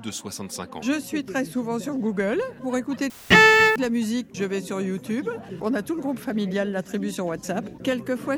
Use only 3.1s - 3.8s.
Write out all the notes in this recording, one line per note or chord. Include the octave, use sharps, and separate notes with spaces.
A4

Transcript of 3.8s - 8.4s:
de la musique, je vais sur YouTube. On a tout le groupe familial, l'attribution WhatsApp. Quelquefois,